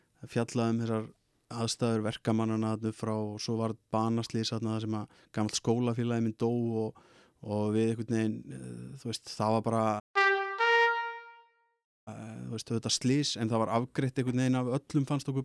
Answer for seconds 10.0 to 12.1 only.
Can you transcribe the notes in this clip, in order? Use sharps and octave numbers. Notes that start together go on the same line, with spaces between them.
G4
A#4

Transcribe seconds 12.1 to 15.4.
eh, þú veist, þetta slýs en það var afgreitt einhvern veginn af öllum fannst okkur